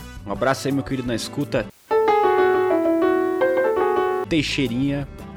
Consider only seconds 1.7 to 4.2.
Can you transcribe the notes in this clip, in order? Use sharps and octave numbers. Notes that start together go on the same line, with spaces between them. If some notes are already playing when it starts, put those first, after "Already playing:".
A4
G#4
F#4
F#4
F#4
E4
E4
F#4
C5
C5
A4
F#4
G#4
F#4